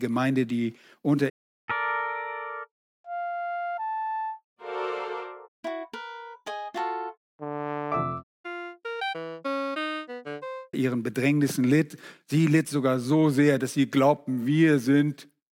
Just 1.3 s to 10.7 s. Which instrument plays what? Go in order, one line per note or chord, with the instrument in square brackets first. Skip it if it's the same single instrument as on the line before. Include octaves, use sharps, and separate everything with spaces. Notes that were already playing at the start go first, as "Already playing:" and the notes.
[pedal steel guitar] A4 A#4 D5
[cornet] F5
A5
[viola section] F#4 A4 A#4 C5 D5 F5
[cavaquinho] E4 F#4
A#4 B4
G#4 D#5 G#5
F4 F#4 A4 F5
[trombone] D3
[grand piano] F1 F2 E5 [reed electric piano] D6 E6
[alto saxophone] F4
A#4
G5
E3
C#4
D#4
B3
D3
C5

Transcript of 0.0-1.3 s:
Gemeinde, die unter